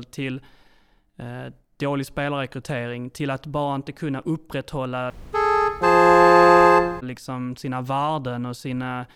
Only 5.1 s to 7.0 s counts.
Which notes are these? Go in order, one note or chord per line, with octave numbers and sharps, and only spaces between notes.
G#4 A4
F3 G#4 C5 A5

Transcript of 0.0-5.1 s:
till eh, dålig spelarrekrytering till att bara inte kunna upprätthålla